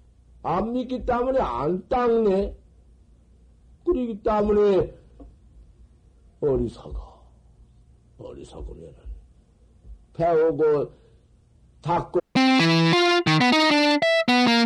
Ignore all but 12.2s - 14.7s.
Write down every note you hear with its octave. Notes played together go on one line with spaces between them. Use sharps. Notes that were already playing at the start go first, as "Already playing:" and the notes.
C4
E3
F4
D#3
B3
D#4
D4
E5
B3
A#3